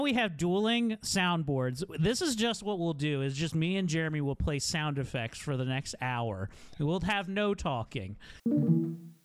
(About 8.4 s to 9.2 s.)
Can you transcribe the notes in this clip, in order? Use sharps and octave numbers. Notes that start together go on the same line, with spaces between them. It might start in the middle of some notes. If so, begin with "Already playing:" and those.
A#3
D4
D3
A#3
E3